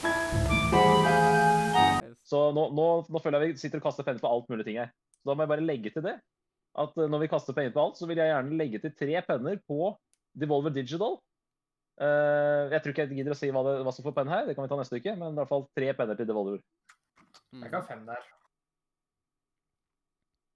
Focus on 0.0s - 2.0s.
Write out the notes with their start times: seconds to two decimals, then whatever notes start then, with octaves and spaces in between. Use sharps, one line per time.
0.03 E4 A5 G#6
0.32 C#2 G#2
0.49 D#3 E3 A3 D6
0.72 G3 G#4 C5 F#5 B5
1.03 G#4 F5 G#5 G6
1.73 G1 F#5 A#5 D#6 G7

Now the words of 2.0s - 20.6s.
Så nå, nå, nå føler jeg vi sitter og kaster penner på alt mulig ting her. Så da må jeg bare legge til det. At eh, når vi kaster penner på alt, så vil jeg gjerne legge til tre penner på Devolver Digital. Uh, jeg tror ikke jeg gidder å si hva, det, hva som får penn her, det kan vi ta neste uke. Men i hvert fall tre penner til Devolver. Jeg kan fem der.